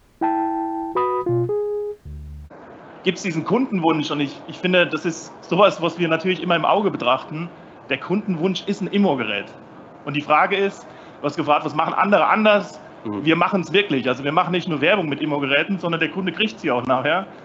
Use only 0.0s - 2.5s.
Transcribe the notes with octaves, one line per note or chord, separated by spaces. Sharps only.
E4 G5 A5
F#4 B4 B5 D#6
B2 F4
G#4
D2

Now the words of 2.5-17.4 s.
gibt es diesen Kundenwunsch? Und ich, ich finde, das ist sowas, was wir natürlich immer im Auge betrachten. Der Kundenwunsch ist ein Immo-Gerät. Und die Frage ist, du hast gefragt, was machen andere anders? Mhm. Wir machen es wirklich. Also wir machen nicht nur Werbung mit Immo-Geräten, sondern der Kunde kriegt sie auch nachher.